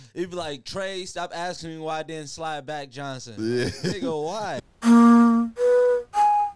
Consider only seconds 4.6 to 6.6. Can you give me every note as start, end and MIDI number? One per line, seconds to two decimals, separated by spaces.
4.84 5.40 58
5.58 5.95 71
6.15 6.43 80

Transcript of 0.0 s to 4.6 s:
It'd be like Trey, stop asking me why I didn't slide back Johnson. Yeah. Nigga, why?